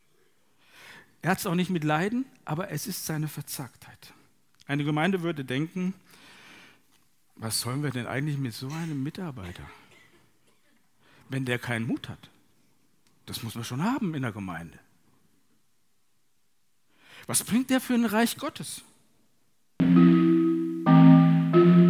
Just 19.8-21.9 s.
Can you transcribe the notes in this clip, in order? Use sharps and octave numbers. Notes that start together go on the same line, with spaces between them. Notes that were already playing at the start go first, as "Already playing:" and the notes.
Already playing: F3 C4
E4
E3 A3 C4
F3 F4